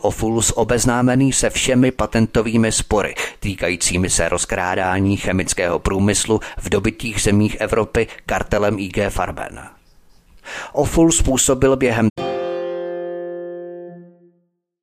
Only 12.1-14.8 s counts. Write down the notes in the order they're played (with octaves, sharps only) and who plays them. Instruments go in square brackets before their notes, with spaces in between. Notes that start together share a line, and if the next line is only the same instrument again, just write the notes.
[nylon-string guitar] F3 G4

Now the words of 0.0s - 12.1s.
Ofulus obeznámený se všemi patentovými spory týkajícími se rozkrádání chemického průmyslu v dobytých zemích Evropy kartelem IG Farben. Oful způsobil během